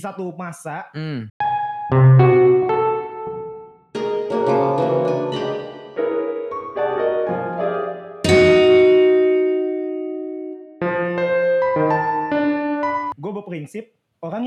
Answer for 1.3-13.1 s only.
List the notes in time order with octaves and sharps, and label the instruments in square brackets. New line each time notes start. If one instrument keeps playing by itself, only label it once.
[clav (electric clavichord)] G#5
C3
F#4
A4
[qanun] G#4 A#4 D#5
F#3 A#3 G#4
C#3 F3 F4 D6
E3 F#3 A#3
D4 G#5
G4 G#4 D#5 B5
[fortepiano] E4 G#4 A#4 B4 C#5
C#6
G4 G#4 D5 F#5 A5
F#4 A#4 D#5
F3 G#5
G4 G#4 D5 E5 F5
[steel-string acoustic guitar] D#4 F#4
[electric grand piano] F3
C5
B5
D#3
A5
D4
B5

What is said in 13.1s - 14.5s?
gue berprinsip orang